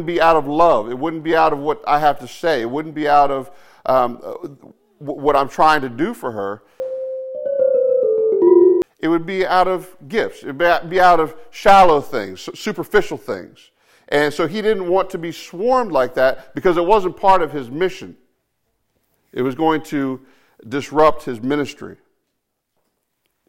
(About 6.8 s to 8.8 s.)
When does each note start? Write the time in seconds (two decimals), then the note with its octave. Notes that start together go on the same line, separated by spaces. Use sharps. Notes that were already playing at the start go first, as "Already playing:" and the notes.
Already playing: C5
7.35 D5
7.46 C#5
7.59 C5
7.74 B4
7.89 B4
8.03 A4
8.18 A4
8.32 G4
8.42 F4
8.47 F#4
8.61 F#4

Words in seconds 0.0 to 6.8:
be out of love. It wouldn't be out of what I have to say. It wouldn't be out of um, uh, what I'm trying to do for her.